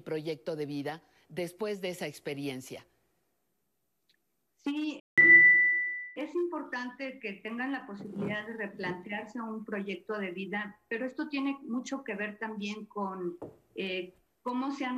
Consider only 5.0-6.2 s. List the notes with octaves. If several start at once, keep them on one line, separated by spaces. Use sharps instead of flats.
B6